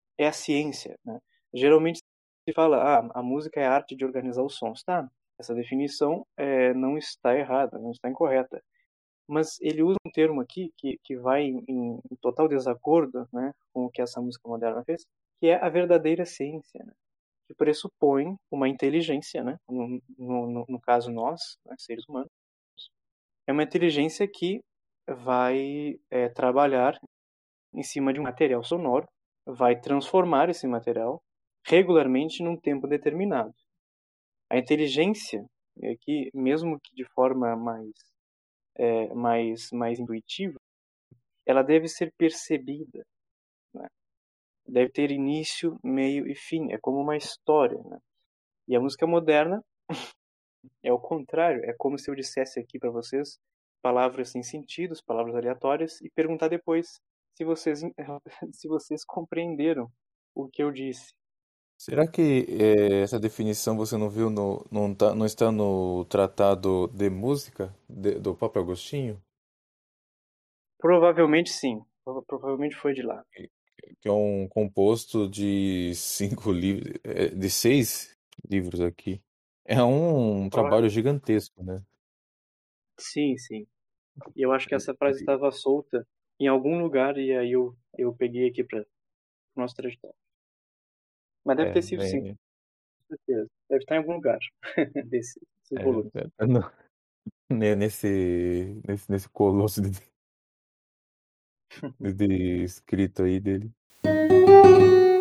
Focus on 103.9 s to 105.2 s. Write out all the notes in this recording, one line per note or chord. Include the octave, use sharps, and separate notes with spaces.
D#4
F#4
G4
F#4
G4
F#4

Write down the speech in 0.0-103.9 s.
é a ciência. Né? Geralmente se fala, ah, a música é a arte de organizar os sons. Tá, essa definição é, não está errada, não está incorreta mas ele usa um termo aqui que, que vai em, em total desacordo né, com o que essa música moderna fez, que é a verdadeira ciência, né, que pressupõe uma inteligência, né, no, no, no caso nós, né, seres humanos, é uma inteligência que vai é, trabalhar em cima de um material sonoro, vai transformar esse material regularmente num tempo determinado. A inteligência que mesmo que de forma mais é, mais mais intuitiva, ela deve ser percebida, né? deve ter início, meio e fim. É como uma história, né? E a música moderna é o contrário. É como se eu dissesse aqui para vocês palavras sem sentidos, palavras aleatórias e perguntar depois se vocês se vocês compreenderam o que eu disse. Será que eh, essa definição você não viu no, não, tá, não está no Tratado de Música de- do Papa Agostinho? Provavelmente sim. Prova- Provavelmente foi de lá. Que é um composto de cinco livros, de seis livros aqui. É um trabalho gigantesco, né? Sim, sim. E eu acho que essa frase estava solta em algum lugar e aí eu, eu peguei aqui para o nosso trajetório. Mas deve É, ter sido bem, sim, com certeza. Deve estar em algum lugar desse, desses é, volumes. é, é, nesse, nesse, nesse colosso de, de, de escrito aí dele.